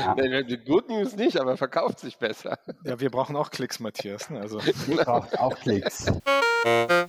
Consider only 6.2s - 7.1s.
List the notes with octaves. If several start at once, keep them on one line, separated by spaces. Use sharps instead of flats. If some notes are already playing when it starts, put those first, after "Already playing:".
C#4
A#4
A#2
F3